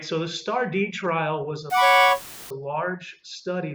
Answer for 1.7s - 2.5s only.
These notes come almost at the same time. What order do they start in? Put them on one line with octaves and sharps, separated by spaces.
F#5 D6 B5 C#6 C#5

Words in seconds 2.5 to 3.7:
large study